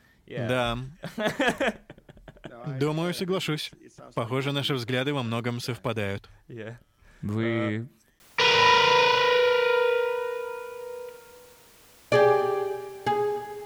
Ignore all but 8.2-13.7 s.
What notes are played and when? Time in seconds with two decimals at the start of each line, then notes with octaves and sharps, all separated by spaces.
8.40 A#4 B4
12.12 G4 G#4 D5
13.07 G#4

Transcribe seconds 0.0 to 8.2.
Да. Думаю, соглашусь. Похоже, наши взгляды во многом совпадают. Вы...